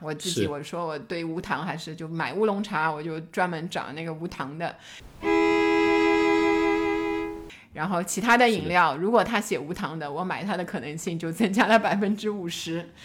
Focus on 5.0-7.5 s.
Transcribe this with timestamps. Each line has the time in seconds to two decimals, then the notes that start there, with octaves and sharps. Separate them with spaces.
5.24 E4 G#4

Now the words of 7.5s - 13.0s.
然后其他的饮料，如果他写无糖的，我买它的可能性就增加了百分之五十，